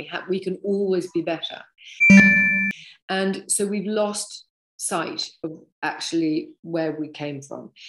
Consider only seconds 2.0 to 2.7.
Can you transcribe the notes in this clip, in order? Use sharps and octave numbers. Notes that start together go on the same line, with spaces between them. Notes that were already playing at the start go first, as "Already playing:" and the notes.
Already playing: D7
G3
A6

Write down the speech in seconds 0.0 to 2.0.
have we can always be better.